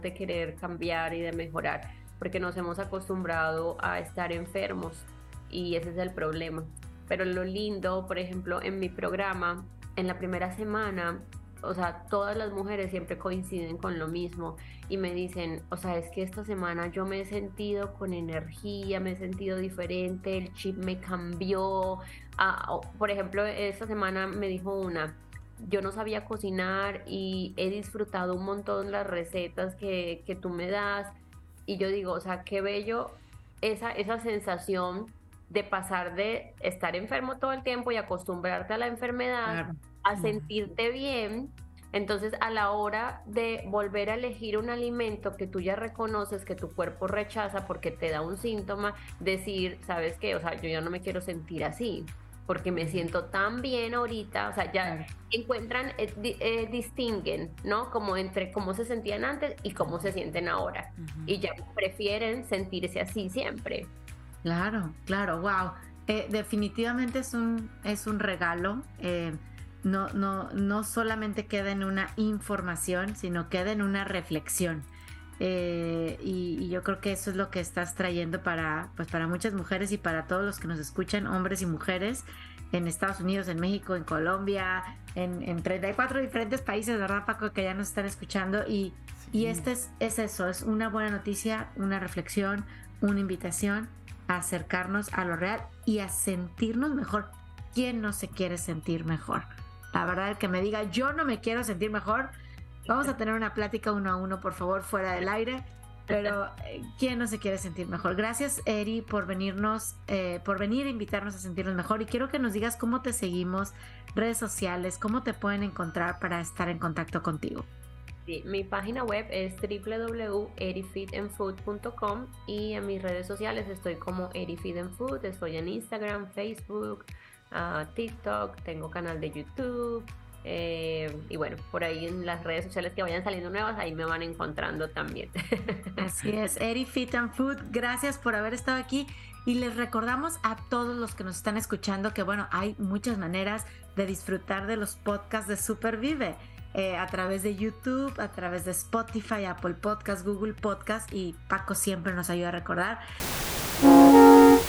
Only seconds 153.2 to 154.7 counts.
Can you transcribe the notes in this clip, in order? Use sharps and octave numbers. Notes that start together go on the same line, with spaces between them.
F#2 C#3 F3 C#4
F#4 G#4 A#4